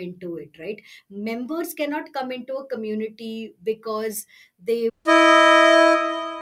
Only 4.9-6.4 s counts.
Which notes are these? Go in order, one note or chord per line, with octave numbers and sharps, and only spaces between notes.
E4 D#5